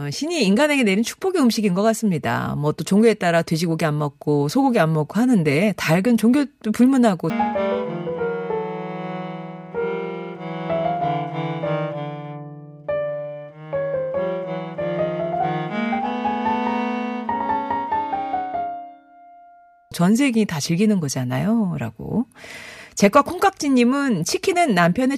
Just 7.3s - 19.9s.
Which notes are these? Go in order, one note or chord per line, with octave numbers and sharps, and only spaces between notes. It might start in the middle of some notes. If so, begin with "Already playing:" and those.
Already playing: G#3 A#3
G#5
G3 A3 D5
B4
D#3 F3
B4
E3 F#3 A#4
A4
F3 G3 A#4
E3 F#3
E5
F5
D3 E3 F5
D3 E3
D#3 D5
D3
D3 D5
D#3
C#5
C5
F3 G3 C#5
E3 F#3
D#3 F3 D5
D#5
E5
F5
D#3 F3 F#5
G#3 A#3
G5
A3 B3 G#5
G#5
A5
A#5
B3 C#4 A#5
A#5
A5
A#5
C#4 D#4 A5
G5
F#5
F5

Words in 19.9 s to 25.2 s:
전 세계 다 즐기는 거잖아요. 라고. 제과 콩깍지님은 치킨은 남편의